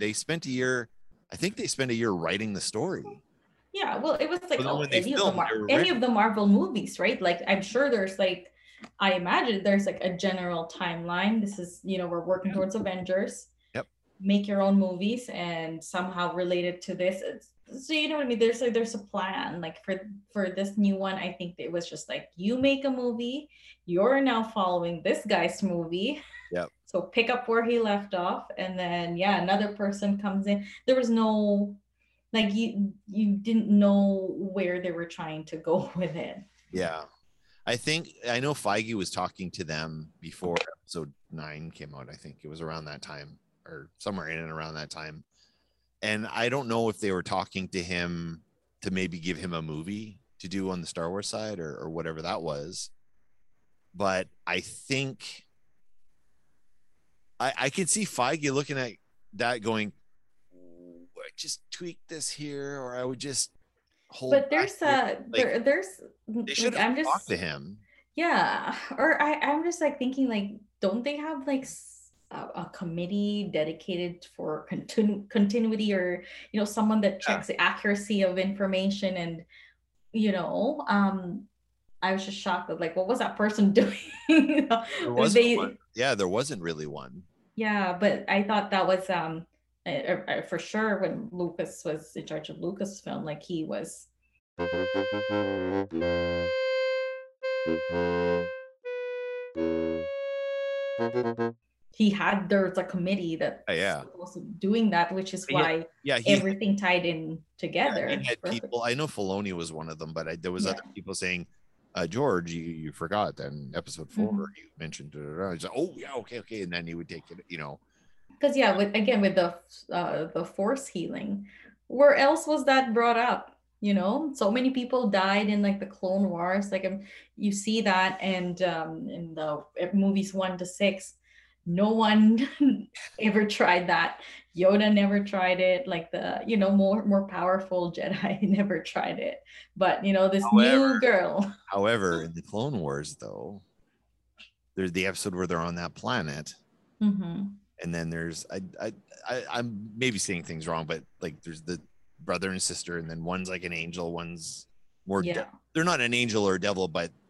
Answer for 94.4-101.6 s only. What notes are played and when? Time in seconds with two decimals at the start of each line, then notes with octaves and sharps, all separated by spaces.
94.59 F2 C5
94.73 F2
94.77 F#2
94.95 G2
95.13 G#2
95.30 G#2
95.44 G2
95.58 F#2
95.71 G2
95.92 E2
96.01 F2 C5
97.44 C5
97.67 E2
97.92 F2
98.86 B4
99.57 E2 C#5
101.00 A#2
101.14 B2
101.23 A#2
101.38 A#2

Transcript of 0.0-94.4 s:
They spent a year, I think they spent a year writing the story. Yeah, well, it was like oh, any, of the Mar- any of the Marvel movies, right? Like, I'm sure there's like, I imagine there's like a general timeline. This is, you know, we're working towards Avengers. Yep. Make your own movies and somehow related to this. It's, so you know what I mean? There's like there's a plan. Like for for this new one, I think it was just like you make a movie. You're now following this guy's movie. Yep. So pick up where he left off, and then yeah, another person comes in. There was no like you you didn't know where they were trying to go with it Yeah. I think I know Feige was talking to them before episode nine came out. I think it was around that time or somewhere in and around that time. And I don't know if they were talking to him to maybe give him a movie to do on the Star Wars side or, or whatever that was. But I think I, I could see Feige looking at that going, I just tweak this here, or I would just hold. but there's here." a there there's mm, they like, should i'm just to him. yeah or i i'm just like thinking like don't they have like a, a committee dedicated for continu- continuity or you know someone that checks the accuracy of information and you know um i was just shocked that like what was that person doing You know, There they- one. Yeah, there wasn't really one. Yeah, but I thought that was um uh, uh, for sure when Lucas was in charge of Lucasfilm, like he was